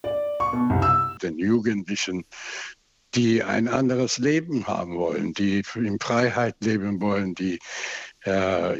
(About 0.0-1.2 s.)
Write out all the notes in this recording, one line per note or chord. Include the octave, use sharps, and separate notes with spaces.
D5
C#6
B2
C2
E6